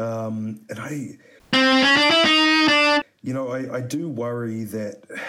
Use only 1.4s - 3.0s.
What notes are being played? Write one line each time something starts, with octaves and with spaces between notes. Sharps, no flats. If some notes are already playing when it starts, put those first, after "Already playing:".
C4
C#4
D4
E4
D#4
D4